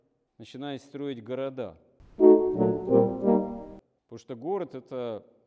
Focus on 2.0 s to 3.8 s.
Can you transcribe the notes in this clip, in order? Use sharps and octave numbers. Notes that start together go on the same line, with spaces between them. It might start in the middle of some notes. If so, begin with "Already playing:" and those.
A3 D#4 F#4 A4
A#2 F#3 A3 D4
A#2 G3 C4 G4 A#4
G3 A#3 D#4